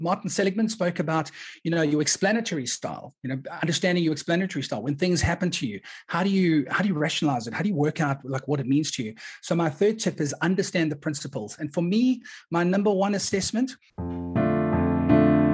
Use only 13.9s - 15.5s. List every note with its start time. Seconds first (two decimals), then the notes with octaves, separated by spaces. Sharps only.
13.98 F2
14.35 D3 A3 D4 F4
14.73 F2
15.09 D3 A3 D4 F4